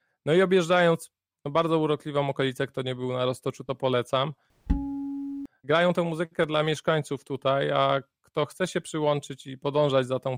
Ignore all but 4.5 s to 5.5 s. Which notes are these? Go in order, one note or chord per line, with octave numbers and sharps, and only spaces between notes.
C#4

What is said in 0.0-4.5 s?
no i objeżdżając no bardzo urokliwą okolicę, kto nie był na Roztoczu, to polecam.